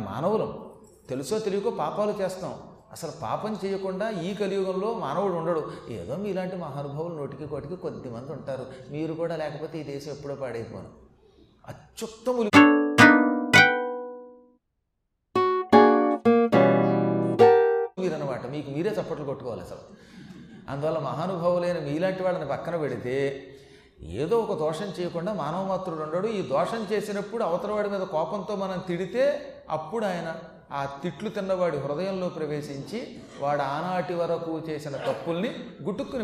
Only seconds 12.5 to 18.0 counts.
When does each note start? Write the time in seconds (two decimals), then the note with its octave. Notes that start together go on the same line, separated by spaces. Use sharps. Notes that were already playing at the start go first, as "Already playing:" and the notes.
12.53 B3 D4 A4 C#5
12.98 A#3 B3 D4 D#4 B4
13.53 B4 F#5 G5
15.35 F#4
15.72 A#3 D4 F#4 G#4 D5 G#5
16.25 A#3
16.52 B2 E3 G3 B3 C#4 F4
17.39 G4 A#4 F#5 G5 A5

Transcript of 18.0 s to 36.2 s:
మీరన్నమాట. మీకు మీరే చప్పట్లు కొట్టుకోవాలి అసలు. అందువల్ల మహానుభావులైన మీలాంటి వాళ్ళని పక్కన పెడితే ఏదో ఒక దోషం చేయకుండా మానవ మాత్రుడు ఉండడు. ఈ దోషం చేసినప్పుడు అవతలవాడి మీద కోపంతో మనం తిడితే అప్పుడు ఆయన ఆ తిట్లు తిన్నవాడి హృదయంలో ప్రవేశించి వాడు ఆనాటి వరకు చేసిన తప్పుల్ని గుట్టుక్కుని